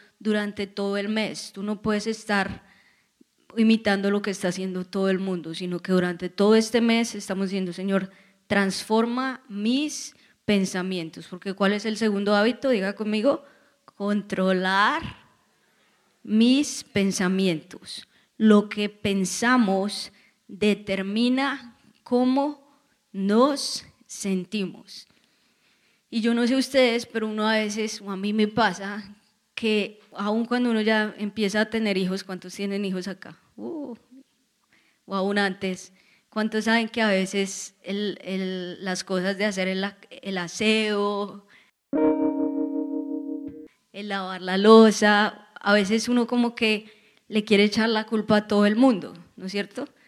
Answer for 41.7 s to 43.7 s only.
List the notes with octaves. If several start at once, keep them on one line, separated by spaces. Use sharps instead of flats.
C#4 D#4 A#4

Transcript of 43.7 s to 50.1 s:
el lavar la losa, a veces uno como que le quiere echar la culpa a todo el mundo, ¿no es cierto?